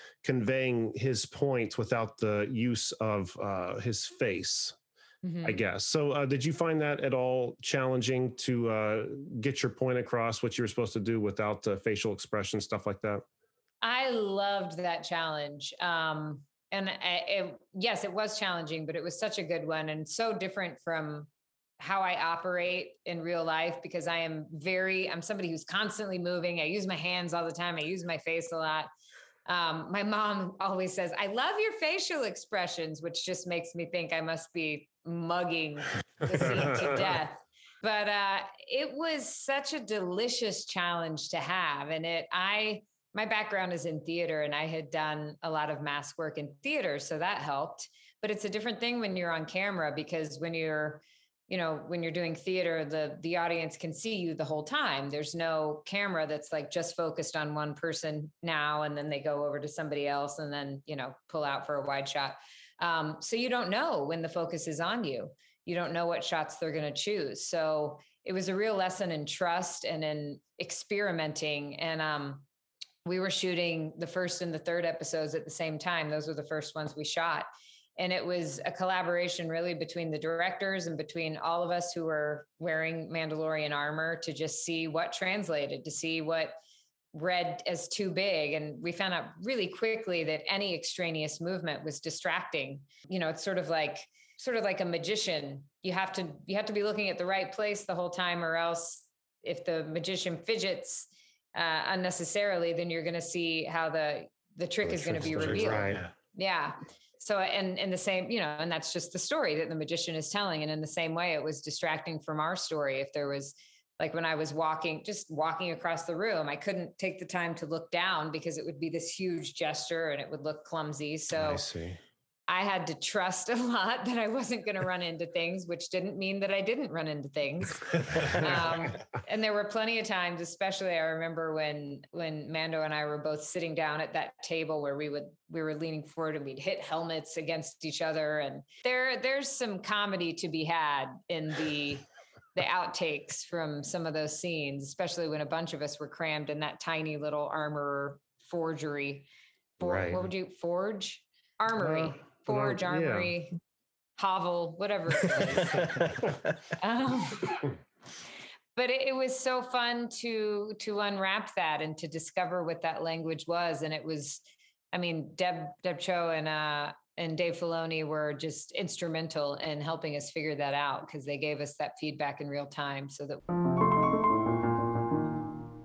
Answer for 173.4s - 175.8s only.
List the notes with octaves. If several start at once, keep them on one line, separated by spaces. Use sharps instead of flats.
F3
C3
C#6
A3 C6
D#4 C6
C#6
A3
C6
A2
A#2
A#2
A#2
A#2
D#3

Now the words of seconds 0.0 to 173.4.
conveying his point without the use of uh, his face. Mm-hmm. I guess. So, uh, did you find that at all challenging to uh, get your point across, what you were supposed to do without the facial expression, stuff like that? I loved that challenge. Um, and I, it, yes, it was challenging, but it was such a good one and so different from how I operate in real life because I am very, I'm somebody who's constantly moving. I use my hands all the time. I use my face a lot. Um, my mom always says, I love your facial expressions, which just makes me think I must be mugging the scene to death. But uh, it was such a delicious challenge to have. And it, I, my background is in theater and I had done a lot of mask work in theater. So that helped. But it's a different thing when you're on camera because when you're, you know when you're doing theater the the audience can see you the whole time. There's no camera that's like just focused on one person now and then they go over to somebody else and then you know pull out for a wide shot. Um, so you don't know when the focus is on you. You don't know what shots they're going to choose. So it was a real lesson in trust and in experimenting. And um, we were shooting the first and the third episodes at the same time. Those were the first ones we shot and it was a collaboration really between the directors and between all of us who were wearing Mandalorian armor to just see what translated, to see what read as too big. And we found out really quickly that any extraneous movement was distracting. You know, it's sort of like sort of like a magician. You have to you have to be looking at the right place the whole time, or else if the magician fidgets uh, unnecessarily, then you're going to see how the the trick the is going to be revealed. Right. Yeah so and in the same you know and that's just the story that the magician is telling. And in the same way it was distracting from our story. If there was like when i was walking just walking across the room i couldn't take the time to look down because it would be this huge gesture and it would look clumsy. So I had to trust a lot that I wasn't going to run into things, which didn't mean that I didn't run into things. Um, and there were plenty of times, especially I remember when when Mando and I were both sitting down at that table where we would we were leaning forward and we'd hit helmets against each other. And there there's some comedy to be had in the the outtakes from some of those scenes, especially when a bunch of us were crammed in that tiny little armor forgery. For, right. What would you forge? Armory. Forge, Armory, yeah. Hovel, whatever. um, but it, it was so fun to to unwrap that and to discover what that language was. And it was, I mean, Deb Deb Chow and uh and Dave Filoni were just instrumental in helping us figure that out because they gave us that feedback in real time so that